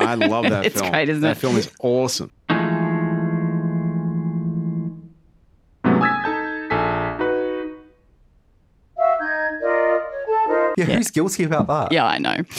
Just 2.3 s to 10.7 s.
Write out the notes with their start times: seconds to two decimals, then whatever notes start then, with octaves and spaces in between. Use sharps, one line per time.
2.50 E3 F3 G#3 A3 D#4
5.84 G#2 C3 F#3 A3 B3 C#4
6.01 G#5 D#6 E6 G#6 A6 B6
6.24 D#4 A4 A5 G6
6.70 A#1 A4 G#5 B6
7.19 D#4 F#4 B4
8.97 F#4 E5 F5 E6
9.19 D#4 G6 G#6
9.61 F4 A#4 D5 D#5
10.10 C#5
10.27 A4 A5
10.47 D#4 F4 A#4 C5